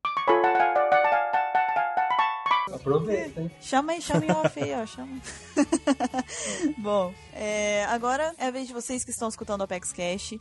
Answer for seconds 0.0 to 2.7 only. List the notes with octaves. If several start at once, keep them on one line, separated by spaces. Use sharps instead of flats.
D6
C#6
F4 A4 C#5 G#5 B5
F#5 A5
F#5
F5 G#5
D5 F#5
D5 F#5
A5
F5 G#5
F#5 A5
F#5 A5
A5
F5 G#5
F#5 A5
B5
A5 C#6
C#6
B5 D6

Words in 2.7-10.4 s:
Aproveita, hein? Chama aí, chama em off aí, ó, chama. Bom, é, agora é a vez de vocês que estão escutando o Apex Cash.